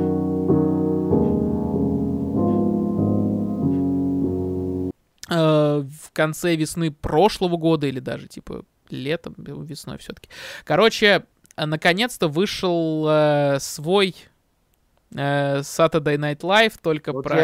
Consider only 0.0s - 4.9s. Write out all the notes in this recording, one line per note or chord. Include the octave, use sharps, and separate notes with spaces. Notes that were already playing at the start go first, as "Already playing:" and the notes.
Already playing: F#2 D#3 F#3 C#4 F#4
F#2 D#3 F#3 C#4 F#4
F1 D#2 C#3 G#3
F1 D#2 C#3 G#3
G#1 G#2 F3 B3 F4
G#1 G#2 F3 B3 F4
F#2 C#3 F#3
F#2 C#3 F#3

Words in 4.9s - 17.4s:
э, в конце весны прошлого года или даже, типа, летом, весной все-таки. Короче, наконец-то вышел э, свой э, Saturday Night Live, только Вот про...